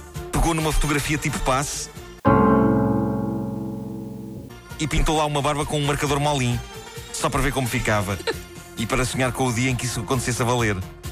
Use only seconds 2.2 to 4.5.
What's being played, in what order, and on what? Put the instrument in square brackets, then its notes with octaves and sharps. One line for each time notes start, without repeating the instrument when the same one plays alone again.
[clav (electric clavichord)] C2 A2 C#4 C5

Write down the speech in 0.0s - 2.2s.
pegou numa fotografia tipo passe